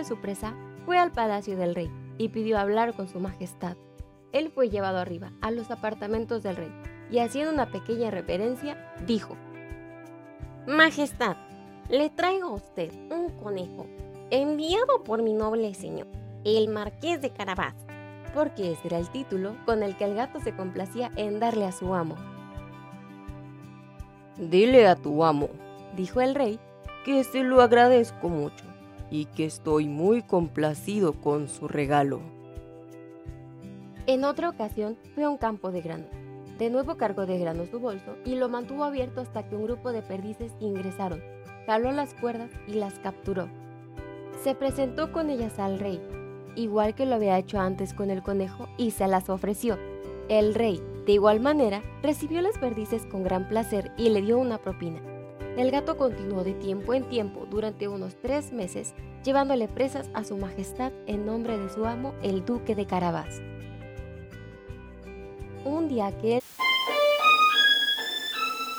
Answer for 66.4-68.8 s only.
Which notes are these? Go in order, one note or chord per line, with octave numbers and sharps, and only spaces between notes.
C6
D5
D#6
G#6
A6
E6